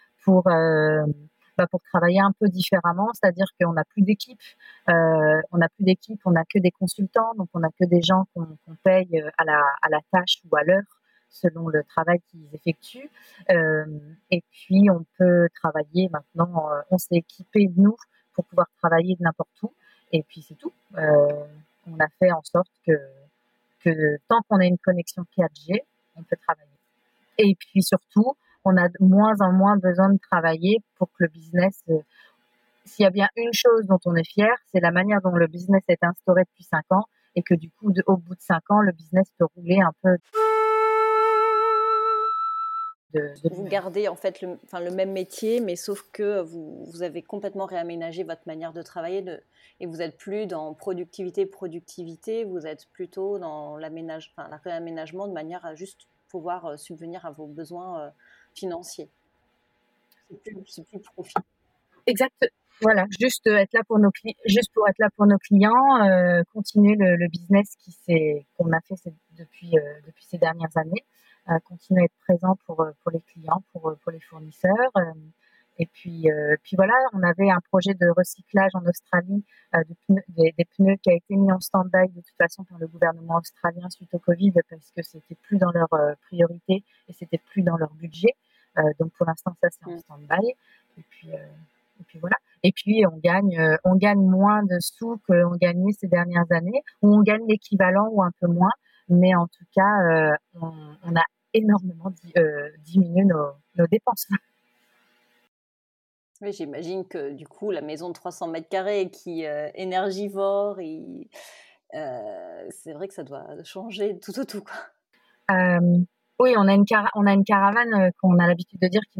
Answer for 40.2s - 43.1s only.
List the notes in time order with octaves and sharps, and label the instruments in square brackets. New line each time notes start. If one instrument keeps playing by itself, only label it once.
[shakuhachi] A4 [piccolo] E6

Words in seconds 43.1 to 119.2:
de. vous gardez en fait le, enfin, le même métier, mais sauf que vous, vous avez complètement réaménagé votre manière de travailler de, et vous êtes plus dans productivité, productivité, vous êtes plutôt dans l'aménage, enfin, le réaménagement de manière à juste pouvoir euh, subvenir à vos besoins euh, financiers c'est plus, profit. Exact. Voilà, juste être là pour nos juste pour être là pour nos clients, euh, continuer le, business qui qu'on a fait depuis euh, depuis ces dernières années, euh, continuer à être présent pour pour les clients, pour pour les fournisseurs. et puis puis voilà, on avait un projet de recyclage en Australie des, des, pneus qui a été mis en stand-by de toute façon par le gouvernement australien suite au Covid parce que c'était plus dans leur priorité et c'était plus dans leur budget. Euh, donc pour l'instant, ça c'est en mm. stand-by. Et puis, euh, et puis voilà. Et puis on gagne, euh, on gagne moins de sous qu'on gagnait ces dernières années, ou on gagne l'équivalent ou un peu moins. Mais en tout cas, on, on, a énormément diminué nos, nos dépenses. Oui, j'imagine que du coup, la maison de 300 mètres carrés qui est énergivore, euh, c'est vrai que ça doit changer tout au tout. Quoi. Euh, oui, on a une, on a une caravane euh, qu'on a l'habitude de dire qui